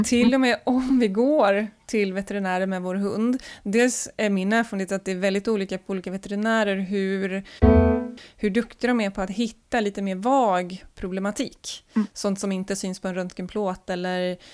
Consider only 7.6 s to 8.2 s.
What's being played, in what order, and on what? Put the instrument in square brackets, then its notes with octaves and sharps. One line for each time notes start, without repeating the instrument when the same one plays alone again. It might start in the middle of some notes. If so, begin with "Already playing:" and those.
[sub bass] E2 [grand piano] A3 B3